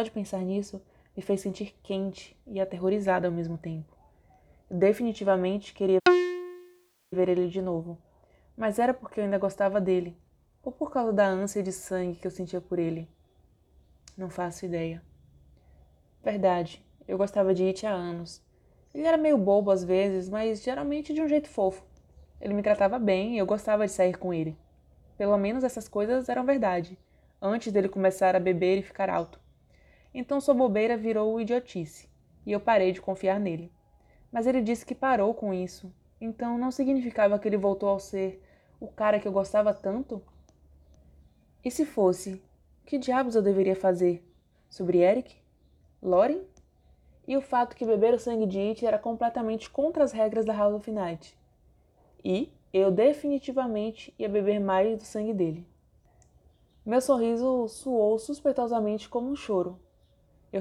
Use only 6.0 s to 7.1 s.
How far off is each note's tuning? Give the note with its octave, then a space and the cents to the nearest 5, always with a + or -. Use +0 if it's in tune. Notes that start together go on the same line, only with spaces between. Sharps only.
F4 +40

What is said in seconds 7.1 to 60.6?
ver ele de novo, mas era porque eu ainda gostava dele, ou por causa da ânsia de sangue que eu sentia por ele. Não faço ideia. Verdade, eu gostava de It há anos. Ele era meio bobo às vezes, mas geralmente de um jeito fofo. Ele me tratava bem e eu gostava de sair com ele. Pelo menos essas coisas eram verdade, antes dele começar a beber e ficar alto. Então sua bobeira virou idiotice, e eu parei de confiar nele. Mas ele disse que parou com isso, então não significava que ele voltou a ser o cara que eu gostava tanto? E se fosse, que diabos eu deveria fazer? Sobre Eric? Loren? E o fato que beber o sangue de It era completamente contra as regras da House of Night. E eu definitivamente ia beber mais do sangue dele. Meu sorriso suou suspeitosamente como um choro, eu